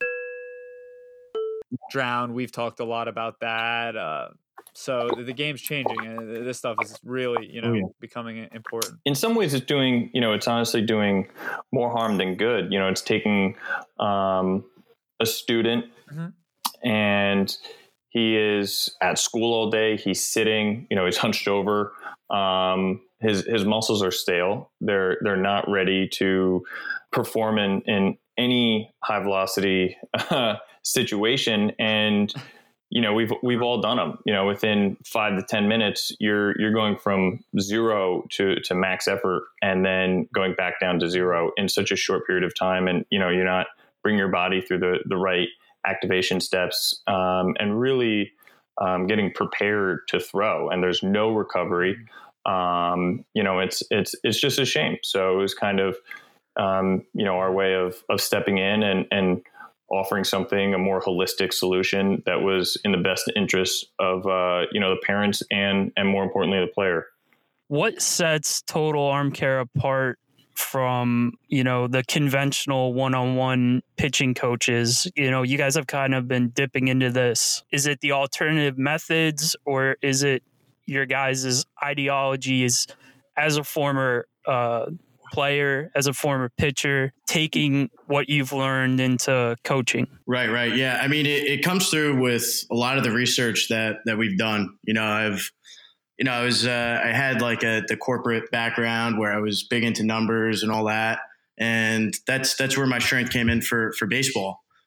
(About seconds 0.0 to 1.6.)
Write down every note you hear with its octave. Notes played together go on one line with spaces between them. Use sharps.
B4 G#6 E7
A4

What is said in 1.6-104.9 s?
drown we've talked a lot about that uh, so the, the, game's changing and this stuff is really you oh, know yeah. becoming important in some ways it's doing you know it's honestly doing more harm than good you know it's taking um, a student mm-hmm. and he is at school all day he's sitting you know he's hunched over um, his his muscles are stale. They're they're not ready to perform in in any high velocity uh, situation. And you know we've we've all done them. You know within five to ten minutes, you're you're going from zero to to max effort, and then going back down to zero in such a short period of time. And you know you're not bringing your body through the the right activation steps um, and really um, getting prepared to throw. And there's no recovery um, you know, it's it's it's just a shame. So it was kind of um, you know our way of of stepping in and and offering something a more holistic solution that was in the best interest of uh, you know the parents and and more importantly the player. What sets Total Arm Care apart from you know the conventional one-on-one pitching coaches you know you guys have kind of been dipping into this is it the alternative methods or is it your guys' ideology is as a former uh, player, as a former pitcher, taking what you've learned into coaching. Right, right. Yeah. I mean, it, it comes through with a lot of the research that, that we've done. You know, I've, you know, I was, uh, I had like a, the corporate background where I was big into numbers and all that. And that's, that's where my strength came in for, for baseball.